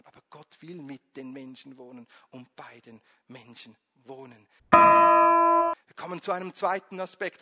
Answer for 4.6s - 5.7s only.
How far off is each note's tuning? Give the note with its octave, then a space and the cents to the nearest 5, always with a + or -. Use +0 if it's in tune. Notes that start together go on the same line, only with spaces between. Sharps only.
E4 +35 D#5 +0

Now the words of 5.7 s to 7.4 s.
Wir kommen zu einem zweiten Aspekt.